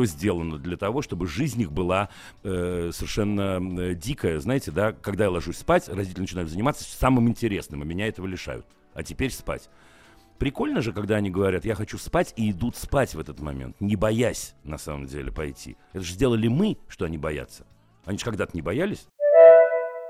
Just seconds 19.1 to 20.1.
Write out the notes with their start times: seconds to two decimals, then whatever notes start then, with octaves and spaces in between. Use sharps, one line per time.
19.19 D5
19.31 B4 E5